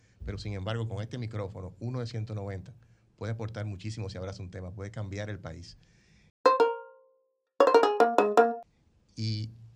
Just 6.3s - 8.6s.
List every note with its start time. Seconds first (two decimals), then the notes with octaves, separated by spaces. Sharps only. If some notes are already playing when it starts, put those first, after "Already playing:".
6.46 C5
6.60 A#4
7.60 C#5
7.67 C5
7.74 A#4
7.83 G#4
8.00 A#3
8.18 G#3
8.37 A#3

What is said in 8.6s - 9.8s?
Y